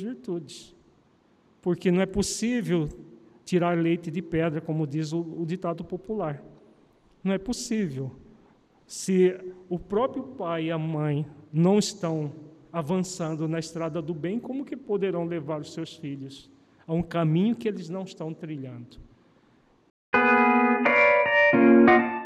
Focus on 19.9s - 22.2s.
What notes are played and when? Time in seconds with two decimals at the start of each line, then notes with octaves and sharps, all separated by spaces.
20.14 A#3 B3 G#4 B4
20.85 B4 C#5 D5 F5 A#5
21.26 D5 A#5
21.53 A#3 C#4 F4
21.87 F4 D#5 F#5 D6
21.99 A5